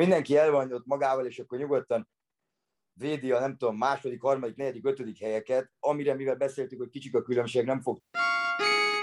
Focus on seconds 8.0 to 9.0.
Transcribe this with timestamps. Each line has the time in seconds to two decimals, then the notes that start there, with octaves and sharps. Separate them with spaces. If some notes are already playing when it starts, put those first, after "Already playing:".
8.15 F5 C#6
8.59 G#4 C#7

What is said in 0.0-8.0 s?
mindenki el van ott magával, és akkor nyugodtan védi a nem tudom, második, harmadik, negyedik, ötödik helyeket, amire mivel beszéltük, hogy kicsik a különbség, nem fog